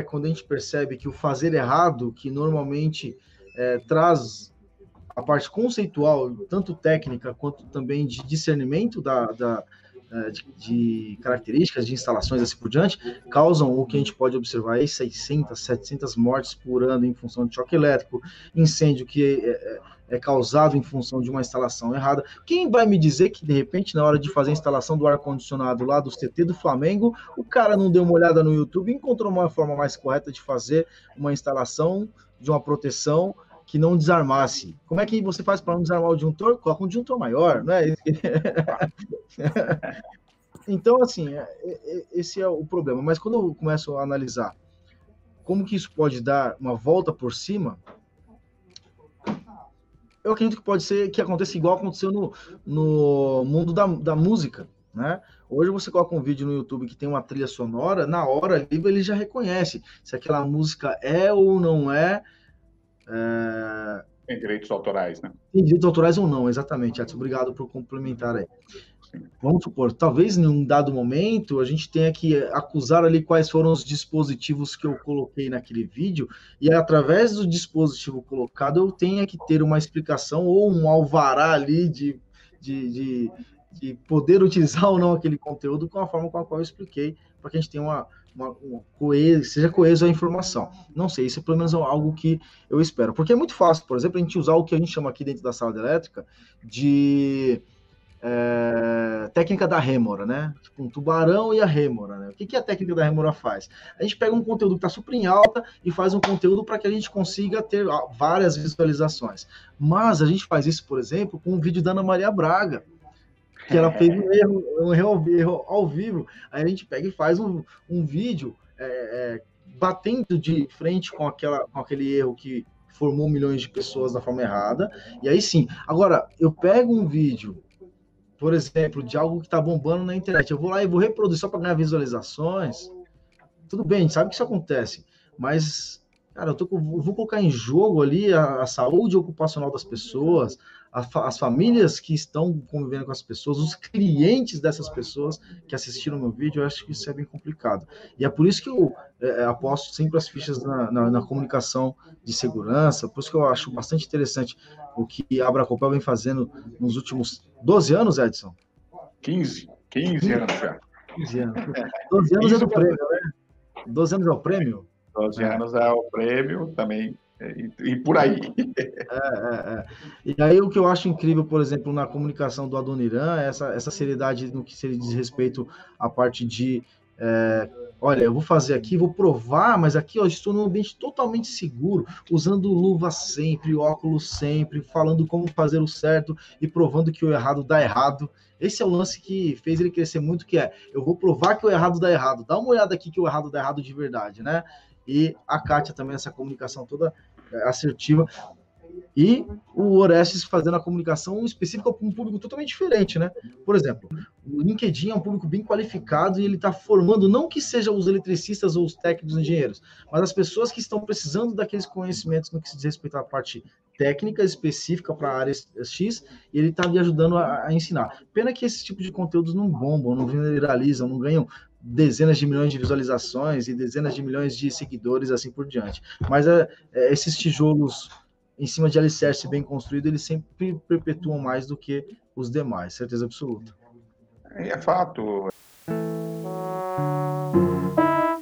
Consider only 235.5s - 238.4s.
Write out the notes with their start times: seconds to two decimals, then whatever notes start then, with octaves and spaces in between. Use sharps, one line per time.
235.88 E3 A3
236.45 F#3
236.98 D3
237.53 F#2 F3
237.98 D#4 E4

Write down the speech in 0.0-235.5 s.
quando a gente percebe que o fazer errado, que normalmente é, traz a parte conceitual, tanto técnica quanto também de discernimento da, da é, de, de, características de instalações assim por diante, causam o que a gente pode observar aí, 600, 700 mortes por ano em função de choque elétrico, incêndio que é, é é causado em função de uma instalação errada. Quem vai me dizer que, de repente, na hora de fazer a instalação do ar-condicionado lá do CT do Flamengo, o cara não deu uma olhada no YouTube e encontrou uma forma mais correta de fazer uma instalação de uma proteção que não desarmasse. Como é que você faz para não desarmar o disjuntor? Coloca um disjuntor maior, né? então, assim, é, é, esse é o problema. Mas quando eu começo a analisar como que isso pode dar uma volta por cima, eu acredito que pode ser que aconteça igual aconteceu no, no mundo da, da música, né? Hoje você coloca um vídeo no YouTube que tem uma trilha sonora, na hora ele já reconhece se aquela música é ou não é, é... Tem direitos autorais, né? Tem direitos autorais ou não, exatamente. Edson, obrigado por complementar aí. Vamos supor, talvez em um dado momento a gente tenha que acusar ali quais foram os dispositivos que eu coloquei naquele vídeo, e através do dispositivo colocado eu tenha que ter uma explicação ou um alvará ali de, de, de, de poder utilizar ou não aquele conteúdo com a forma com a qual eu expliquei, para que a gente tenha uma, uma, uma seja coeso a informação. Não sei, isso é pelo menos algo que eu espero. Porque é muito fácil, por exemplo, a gente usar o que a gente chama aqui dentro da sala de elétrica de é, técnica da rêmora, né? Tipo, um tubarão e a rêmora, né? O que, que a técnica da rêmora faz? A gente pega um conteúdo que está super em alta e faz um conteúdo para que a gente consiga ter várias visualizações. Mas a gente faz isso, por exemplo, com um vídeo da Ana Maria Braga, que ela fez um erro, um erro, erro ao vivo. Aí a gente pega e faz um, um vídeo é, é, batendo de frente com, aquela, com aquele erro que formou milhões de pessoas da forma errada. E aí sim. Agora, eu pego um vídeo por exemplo, de algo que está bombando na internet. Eu vou lá e vou reproduzir só para ganhar visualizações. Tudo bem, sabe que isso acontece, mas, cara, eu, tô, eu vou colocar em jogo ali a, a saúde ocupacional das pessoas, a, as famílias que estão convivendo com as pessoas, os clientes dessas pessoas que assistiram meu vídeo, eu acho que isso é bem complicado. E é por isso que eu é, é aposto sempre as fichas na, na, na, comunicação de segurança, por isso que eu acho bastante interessante o que a Abracopel vem fazendo nos últimos 12 anos, Edson? 15, 15 anos já. 15 anos. 12 anos é do prêmio, né? 12 anos é o prêmio? 12 anos é o prêmio também e, e por aí. É, é, é. E aí o que eu acho incrível, por exemplo, na comunicação do Adoniran, é essa, essa seriedade no que se diz respeito à parte de é, olha, eu vou fazer aqui, vou provar, mas aqui ó, estou num ambiente totalmente seguro, usando luva sempre, óculos sempre, falando como fazer o certo e provando que o errado dá errado. Esse é o lance que fez ele crescer muito, que é, eu vou provar que o errado dá errado. Dá uma olhada aqui que o errado dá errado de verdade, né? E a Kátia também, essa comunicação toda assertiva. E o Orestes fazendo a comunicação específica para um público totalmente diferente, né? Por exemplo, o LinkedIn é um público bem qualificado e ele está formando, não que sejam os eletricistas ou os técnicos engenheiros, mas as pessoas que estão precisando daqueles conhecimentos no que se diz respeito à parte técnica específica para a área X, e ele está ali ajudando a, a, ensinar. Pena que esse tipo de conteúdos não bombam, não viralizam, não ganham dezenas de milhões de visualizações e dezenas de milhões de seguidores, assim por diante. Mas é, é, esses tijolos em cima de alicerce bem construído, eles sempre perpetuam mais do que os demais, certeza absoluta. É, é fato,